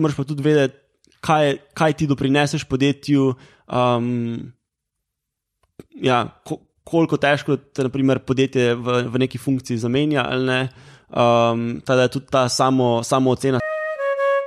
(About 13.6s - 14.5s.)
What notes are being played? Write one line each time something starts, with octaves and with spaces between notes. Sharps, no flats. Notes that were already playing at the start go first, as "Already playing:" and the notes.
Already playing: D#5
C#5
C#5